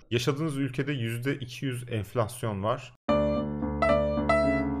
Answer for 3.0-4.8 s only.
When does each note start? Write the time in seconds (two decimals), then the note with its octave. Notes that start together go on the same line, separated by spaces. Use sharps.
3.08 D2 D5
3.36 D2
3.62 D2
3.82 E5
3.89 D2 D5
4.17 D2
4.29 E5
4.43 C#3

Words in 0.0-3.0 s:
Yaşadığınız ülkede %200 enflasyon var.